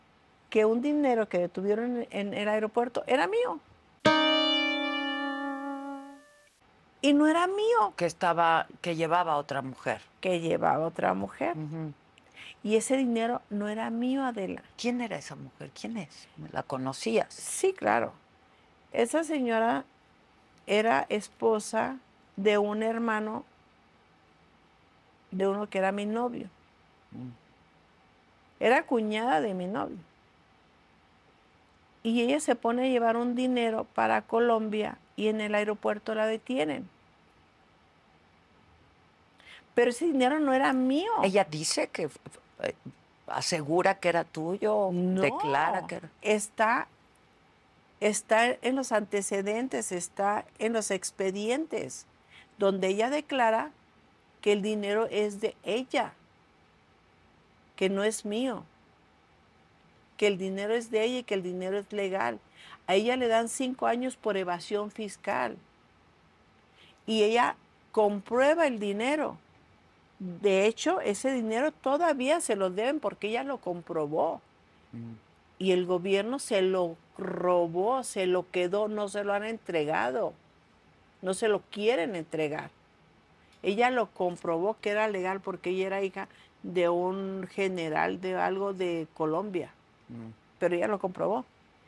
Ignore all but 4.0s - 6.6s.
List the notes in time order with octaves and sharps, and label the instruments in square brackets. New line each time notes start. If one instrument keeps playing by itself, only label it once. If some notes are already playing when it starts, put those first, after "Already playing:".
[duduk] C#4 [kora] D#4 [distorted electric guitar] D5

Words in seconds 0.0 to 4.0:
que un dinero que detuvieron en, el aeropuerto era mío.